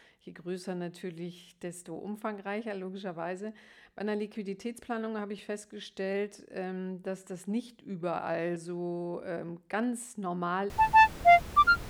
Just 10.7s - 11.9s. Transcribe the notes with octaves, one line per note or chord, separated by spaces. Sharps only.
A5
A5
F5
D6
F6